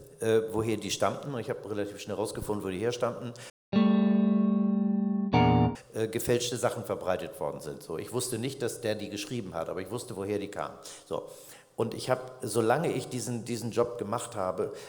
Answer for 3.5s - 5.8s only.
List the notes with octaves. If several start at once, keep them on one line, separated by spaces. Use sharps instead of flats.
G3 A3
E2 A#2 D4 G#4 A#4 F#5